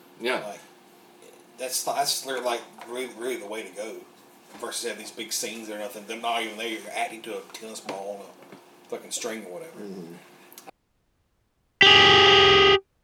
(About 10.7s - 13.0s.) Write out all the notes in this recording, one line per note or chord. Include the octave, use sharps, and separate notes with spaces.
G4 G#4